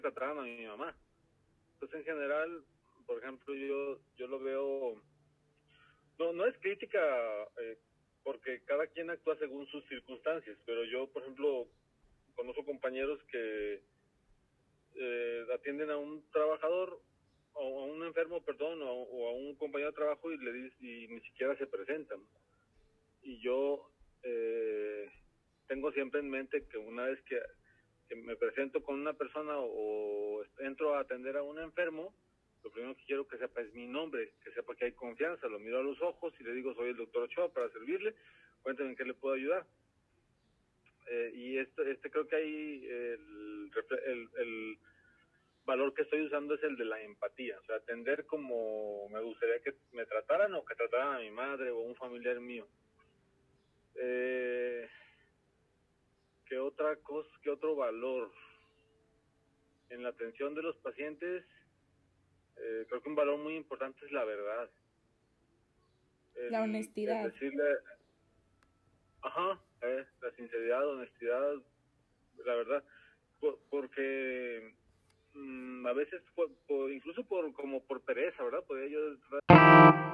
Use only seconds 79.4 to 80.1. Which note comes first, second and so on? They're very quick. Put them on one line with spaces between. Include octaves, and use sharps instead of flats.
F3 D#3 E4 G4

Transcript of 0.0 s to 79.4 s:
trataran a mi mamá. Entonces, en general, por ejemplo, yo yo lo veo no no es crítica eh, porque cada quien actúa según sus circunstancias, pero yo, por ejemplo, conozco compañeros que eh, atienden a un trabajador a un enfermo, perdón, o, a un compañero de trabajo y le y ni siquiera se presentan. Y yo eh, tengo siempre en mente que una vez que, me presento con una persona o, entro a atender a un enfermo, lo primero que quiero que sepa es mi nombre, que sepa que hay confianza, lo miro a los ojos y le digo soy el doctor Ochoa para servirle, cuéntame en qué le puedo ayudar. Eh, y este, este creo que hay el, valor que estoy usando es el de la empatía, o sea, atender como me gustaría que me trataran o que trataran a mi madre o un familiar mío. Eh, ¿Qué otra cosa, qué otro valor? En la atención de los pacientes, eh, creo que un valor muy importante es la verdad. la honestidad. decirle, ajá, eh, la sinceridad, honestidad, la verdad, porque Mm, a veces incluso por como por pereza, ¿verdad? Podría yo